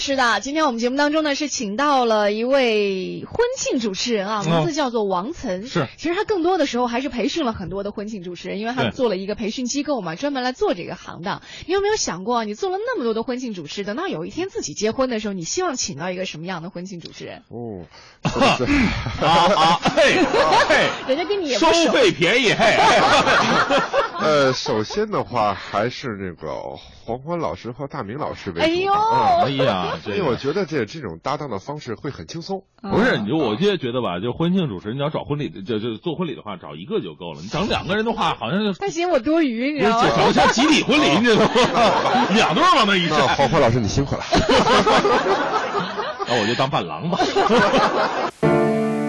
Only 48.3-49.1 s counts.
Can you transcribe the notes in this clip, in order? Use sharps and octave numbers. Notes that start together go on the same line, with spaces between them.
D3 A3 D4 F4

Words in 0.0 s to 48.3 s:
是的，今天我们节目当中呢是请到了一位婚庆主持人啊，名字叫做王岑。是，其实他更多的时候还是培训了很多的婚庆主持人，因为他对做了一个培训机构嘛，专门来做这个行当。你有没有想过，你做了那么多的婚庆主持，等到有一天自己结婚的时候，你希望请到一个什么样的婚庆主持人？哦，啊啊，嘿，嘿，人家跟你也不收。费便宜，嘿，呃，首先的话还是那个黄欢老师和大明老师为主吧。哎呦啊哎呀这个因为我觉得这这种搭档的方式会很轻松。不是，你就我现在觉得吧，就婚庆主持人，你要找婚礼的，就就做婚礼的话，找一个就够了。你找两个人的话，好像就他嫌我多余，你知道吗？好像集体婚礼， 你知道吗？两对儿往那一那站，黄欢老师你辛苦了。那我就当伴郎吧。